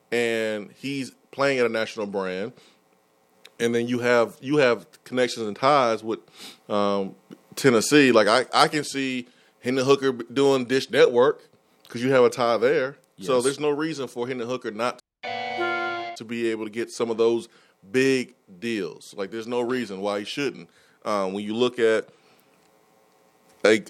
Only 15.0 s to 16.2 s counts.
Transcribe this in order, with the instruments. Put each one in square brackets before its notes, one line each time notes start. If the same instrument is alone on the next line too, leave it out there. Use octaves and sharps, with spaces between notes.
[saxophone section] A#3 B4 F#5 [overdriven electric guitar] D5 F5
[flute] F4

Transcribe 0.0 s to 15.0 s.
and he's playing at a national brand and then you have you have connections and ties with um, Tennessee. Like I, I can see Hendon Hooker doing Dish Network because you have a tie there. Yes. So there's no reason for Hendon Hooker not